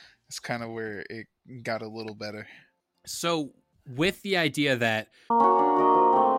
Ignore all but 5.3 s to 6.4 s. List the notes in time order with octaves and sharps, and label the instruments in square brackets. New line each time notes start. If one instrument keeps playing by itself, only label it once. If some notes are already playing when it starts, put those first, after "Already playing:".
Already playing: [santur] A#3
C#4 F#4
D4
F#4 A#4 D#5
F3
A3 C4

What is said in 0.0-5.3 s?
that's kind of where it got a little better. So, with the idea that